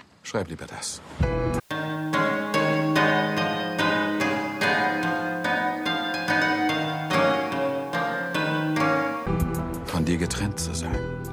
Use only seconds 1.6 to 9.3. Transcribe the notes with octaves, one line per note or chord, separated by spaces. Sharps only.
D#3
G#3 C#4
D#3 C#5
G#3 B3 D#4 D#5
F3 D#5
G#3 D#4 B4
C#3 G#4
F3 B3 D#4 G#4
F3
B3 D#4
F3 F5
G#5
B3 D#4
F#5
D#3 F5
F#3 A#3 C#4 D#5
C#3
F3 A#3
D#3 B4
A#3 C#4